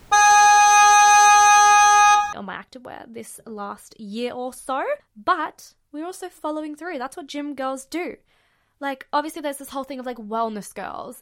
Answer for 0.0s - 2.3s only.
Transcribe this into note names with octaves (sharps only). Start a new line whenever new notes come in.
G#5 D#6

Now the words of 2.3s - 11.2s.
on my activewear this last year or so, but we're also following through. That's what gym girls do. Like, obviously, there's this whole thing of like wellness girls